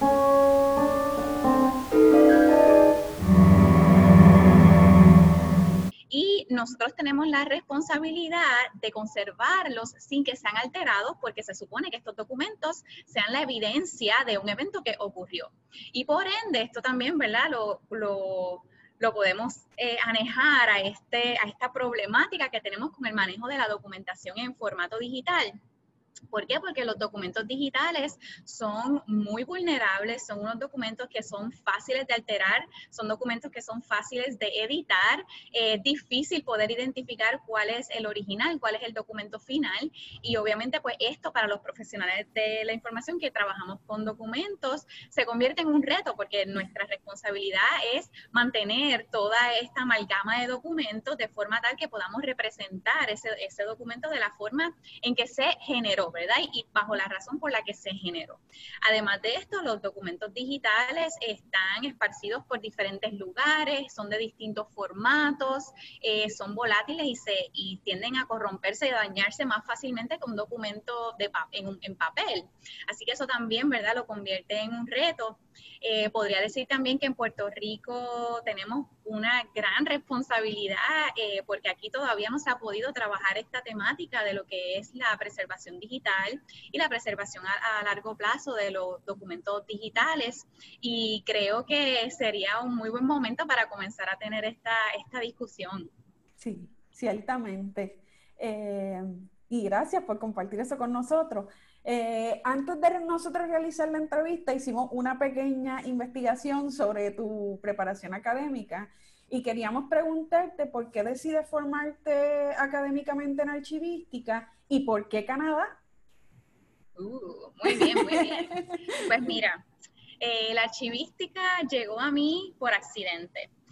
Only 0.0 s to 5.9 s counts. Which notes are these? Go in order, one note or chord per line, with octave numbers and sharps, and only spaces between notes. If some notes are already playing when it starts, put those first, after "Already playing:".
C#4
D4
F#5
C4
D#4 F4 A4 B4
C#4 D#4 D5 F5
F4 B4 G6 G#6
D5 D#5 A5
D#4 G#4 D5
E2 G2 F#3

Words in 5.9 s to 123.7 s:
y nosotros tenemos la responsabilidad de conservarlos sin que sean alterados porque se supone que estos documentos sean la evidencia de un evento que ocurrió. Y por ende, esto también, ¿verdad? Lo, lo, podemos eh, anejar a, este, a esta problemática que tenemos con el manejo de la documentación en formato digital. ¿Por qué? Porque los documentos digitales son muy vulnerables, son unos documentos que son fáciles de alterar, son documentos que son fáciles de editar, es difícil poder identificar cuál es el original, cuál es el documento final y obviamente pues esto para los profesionales de la información que trabajamos con documentos se convierte en un reto porque nuestra responsabilidad es mantener toda esta amalgama de documentos de forma tal que podamos representar ese, ese documento de la forma en que se generó Y bajo la razón por la que se generó. Además de esto, los documentos digitales están esparcidos por diferentes lugares, son de distintos formatos, eh, son volátiles y, se, y tienden a corromperse y dañarse más fácilmente que un documento de en, en papel. Así que eso también, ¿verdad? Lo convierte en un reto eh, podría decir también que en Puerto Rico tenemos una gran responsabilidad eh, porque aquí todavía no se ha podido trabajar esta temática de lo que es la preservación digital y la preservación a, largo plazo de los documentos digitales y creo que sería un muy buen momento para comenzar a tener esta, esta discusión. Sí, ciertamente. Eh, y gracias por compartir eso con nosotros. Eh, antes de nosotros realizar la entrevista, hicimos una pequeña investigación sobre tu preparación académica y queríamos preguntarte por qué decides formarte académicamente en archivística y por qué Canadá. Uh, muy bien, muy bien. Pues mira, eh, la archivística llegó a mí por accidente.